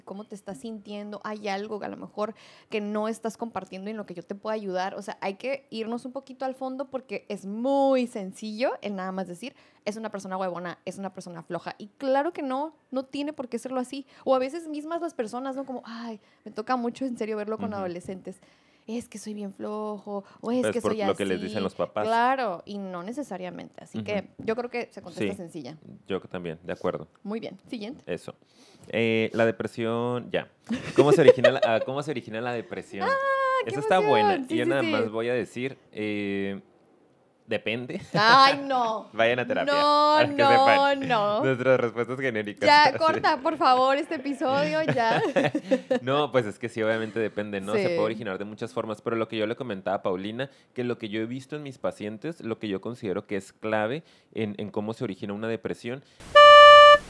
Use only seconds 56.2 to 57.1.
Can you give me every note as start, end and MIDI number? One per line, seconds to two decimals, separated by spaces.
56.36 56.94 74